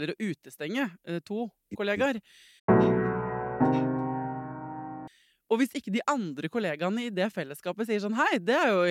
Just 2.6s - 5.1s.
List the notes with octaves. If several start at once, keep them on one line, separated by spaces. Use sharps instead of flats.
C2 B2 F#3 A3
C3 D#3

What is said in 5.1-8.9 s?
Og hvis ikke de andre kollegaene i det fellesskapet sier sånn Hei, det er jo